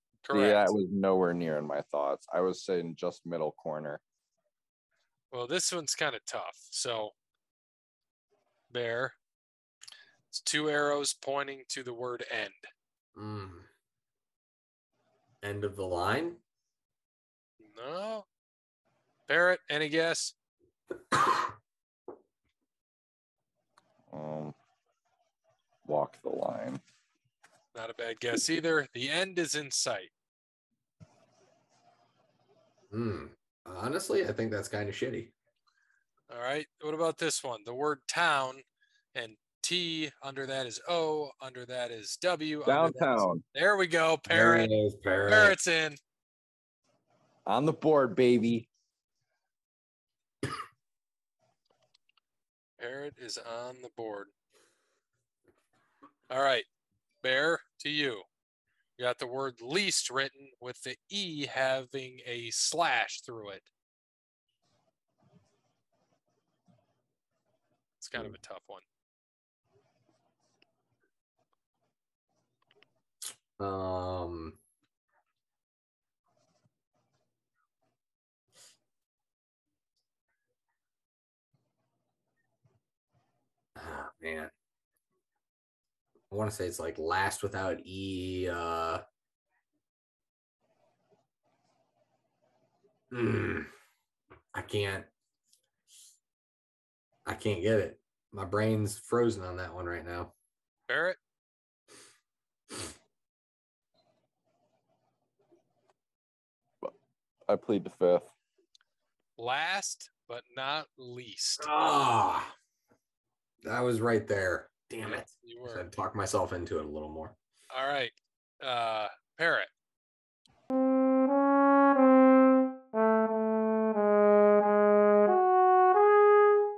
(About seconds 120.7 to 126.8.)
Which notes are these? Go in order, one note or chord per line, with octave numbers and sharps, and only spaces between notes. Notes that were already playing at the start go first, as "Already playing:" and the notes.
Already playing: C4
C#4
C4
A3
A3
G#3
G#3
F#4
G#4